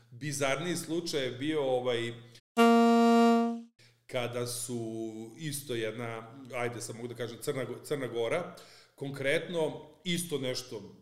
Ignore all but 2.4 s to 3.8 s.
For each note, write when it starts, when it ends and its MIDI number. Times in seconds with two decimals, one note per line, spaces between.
2.58 3.63 58